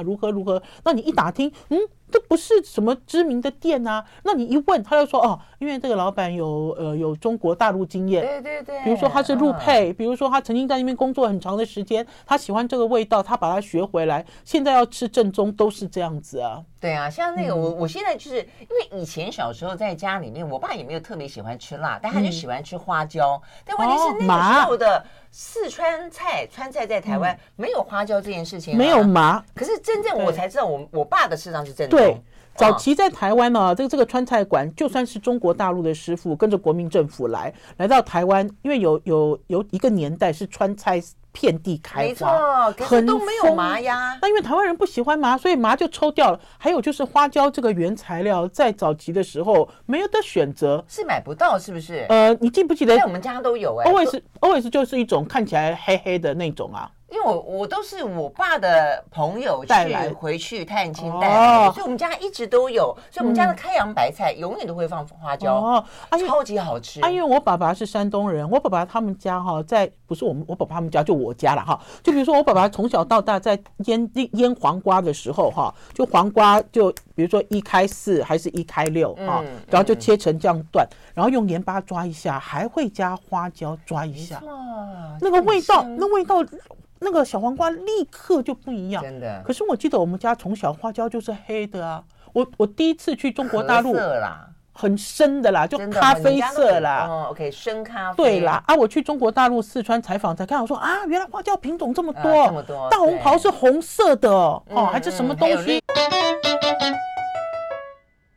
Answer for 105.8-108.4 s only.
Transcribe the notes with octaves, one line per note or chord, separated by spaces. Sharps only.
C#5
D4 D5
F#4
E4 D5
D4 E5
D4
F#5
C#4
F#5
F#5
E5
E5
C#5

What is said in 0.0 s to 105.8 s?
如如何如何？那你一打听，嗯，这不是什么知名的店呐、啊。那你一问，他就说哦，因为这个老板有呃有中国大陆经验，对对对。比如说他是陆配，比如说他曾经在那边工作很长的时间，他喜欢这个味道，他把它学回来，现在要吃正宗都是这样子啊。对啊，像那个我我现在就是因为以前小时候在家里面，我爸也没有特别喜欢吃辣，但他就喜欢吃花椒。但问题是那个时候的。四川菜，川菜在台湾、嗯、没有花椒这件事情、啊，没有麻。可是真正我才知道我，我我爸的市场是正宗。对，早期在台湾呢、啊，这个这个川菜馆，就算是中国大陆的师傅跟着国民政府来来到台湾，因为有有有一个年代是川菜。遍地开花，可是都没有麻呀。那因为台湾人不喜欢麻，所以麻就抽掉了。还有就是花椒这个原材料，在早期的时候没有得选择，是买不到，是不是？呃，你记不记得？在我们家都有哎、欸。always always 就是一种看起来黑黑的那种啊。因为我我都是我爸的朋友带来。回去探亲带来的，所以我们家一直都有，所以我们家的开阳白菜永远都会放花椒哦，超级好吃。啊，因为我爸爸是山东人，我爸爸他们家哈，在不是我们我爸爸他们家就我家了哈，就比如说我爸爸从小到大在腌腌黄瓜的时候哈，就黄瓜就比如说一开四还是一开六哈，然后就切成这样段，然后用盐巴抓一下，还会加花椒抓一下，那个味道，那味道。那个小黄瓜立刻就不一样，真的。可是我记得我们家从小花椒就是黑的啊。我我第一次去中国大陆，很深的啦，就咖啡色啦。哦，OK，深咖啡。对啦，啊，我去中国大陆四川采访才看我说啊，原来花椒品种这么多，这么多。大红袍是红色的哦，还是什么东西？